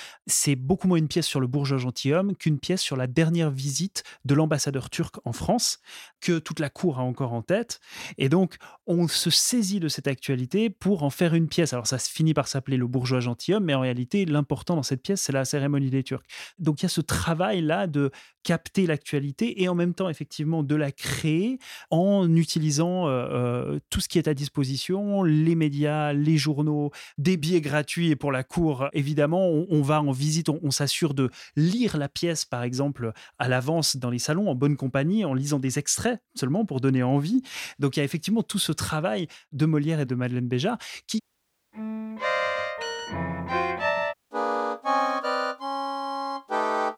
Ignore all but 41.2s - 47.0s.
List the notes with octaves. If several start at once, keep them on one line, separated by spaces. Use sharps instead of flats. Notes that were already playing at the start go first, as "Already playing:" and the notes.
A3
C5 D5 D#5 F5
A#4 F#6
F2 C#3 E3
F4 F#4 C5 G5
D5 E5 A5 A#5
A#3 D4 G#4 B4
C4 C#4 D#5 G#5 C#6
C4 B4 D5 D#5 F6 F#6
C#4 C6
A3 D#4 G4 A4 B4 G5